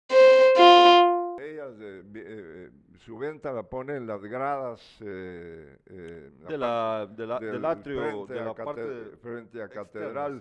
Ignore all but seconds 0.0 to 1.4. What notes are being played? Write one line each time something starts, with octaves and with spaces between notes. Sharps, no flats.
C5
F4